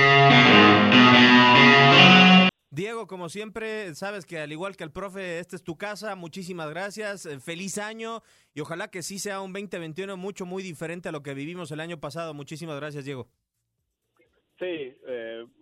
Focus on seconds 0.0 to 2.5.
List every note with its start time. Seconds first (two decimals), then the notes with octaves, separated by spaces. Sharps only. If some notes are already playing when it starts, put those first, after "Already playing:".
Already playing: C#3
0.31 B2
0.46 F#2
0.52 G#2
0.93 B2
1.14 B2
1.56 C#3
1.92 F3
1.97 F#3